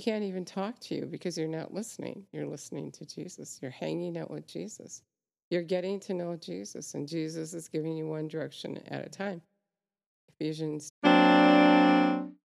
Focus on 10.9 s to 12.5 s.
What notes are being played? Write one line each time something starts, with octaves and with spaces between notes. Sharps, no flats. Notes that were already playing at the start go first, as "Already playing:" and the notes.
F#3 A#3 C4 D4